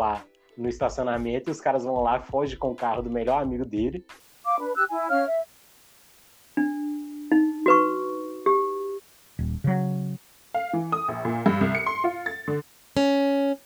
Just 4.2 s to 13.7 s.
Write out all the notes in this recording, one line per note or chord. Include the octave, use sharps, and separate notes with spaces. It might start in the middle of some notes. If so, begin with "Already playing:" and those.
F5 D6
D4 B4
G4 E6 F#6
E4 G#5
C#4 C#5 F5 F6
E5
D4
D#4
F#4 B4 C#6
G4
D#1
C#3 F#3
F5
E3
D#6
A#1
A#2
G2
C2
C#7
C6
F4
A6
D3
C#4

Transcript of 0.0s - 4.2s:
lá no estacionamento e os caras vão lá e fogem com o carro do melhor amigo dele.